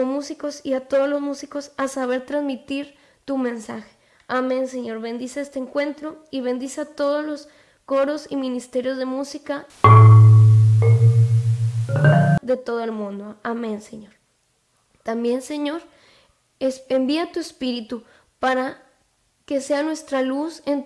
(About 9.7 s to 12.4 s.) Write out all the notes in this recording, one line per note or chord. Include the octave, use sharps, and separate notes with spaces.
A2
A#2
C#3
D3
D#3
F3